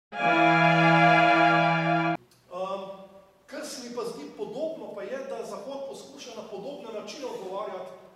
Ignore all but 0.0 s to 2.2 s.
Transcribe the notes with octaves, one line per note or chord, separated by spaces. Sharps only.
E3 D5 F5 G#5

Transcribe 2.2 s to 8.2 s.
Um, kar se mi pa zdi podobno, pa je, da Zahod poskuša na podobne načine odgovarjati,